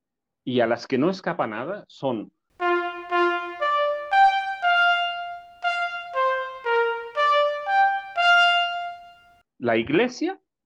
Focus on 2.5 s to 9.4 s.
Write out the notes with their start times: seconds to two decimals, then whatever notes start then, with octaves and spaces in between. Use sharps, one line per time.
2.60 F4
3.11 F4
3.61 D5
4.12 G5
4.63 F5
5.64 F5
6.15 C5
6.65 A#4
7.16 D5
7.67 G5
8.17 F5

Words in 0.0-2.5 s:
y a las que no escapa nada, son